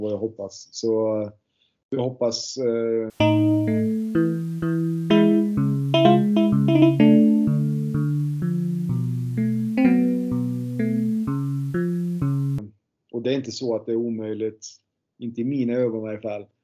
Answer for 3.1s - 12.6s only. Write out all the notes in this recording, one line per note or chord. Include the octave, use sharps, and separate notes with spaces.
A2 D#4
A3
E3
E3
G#3 E4
C#3
E4
G#3 F4
E4
C#3
E4
D#4
E4
A3 D4
D3
D3
F3
B2
A3
C4
F#3 B3
B2
A3
C#3
F3
C#3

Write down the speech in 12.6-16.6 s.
och det är inte så att det är omöjligt, inte i mina ögon i alla fall,